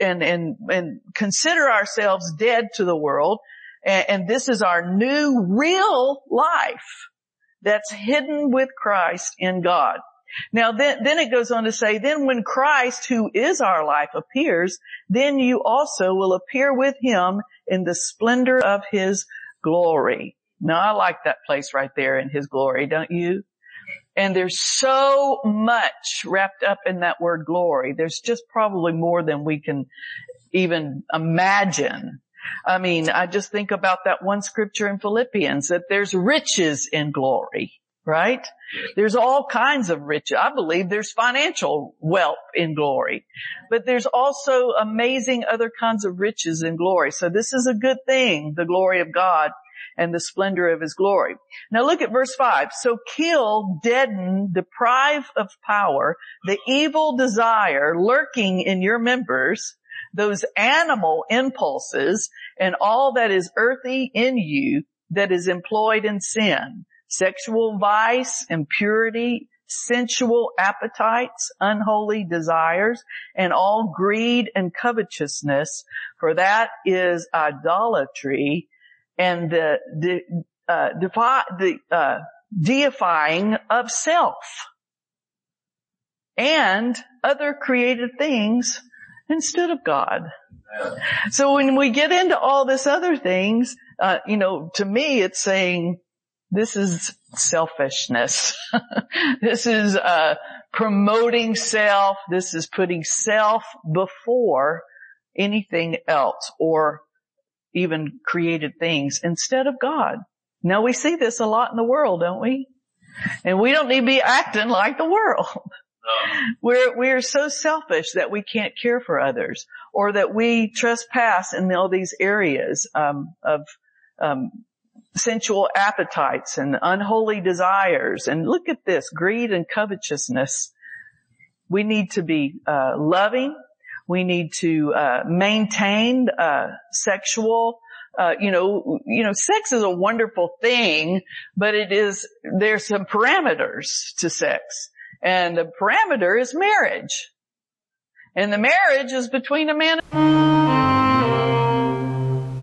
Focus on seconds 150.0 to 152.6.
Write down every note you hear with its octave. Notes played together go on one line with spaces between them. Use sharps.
D3 D#4
C4
G2
G#2
A#2
C3 A#3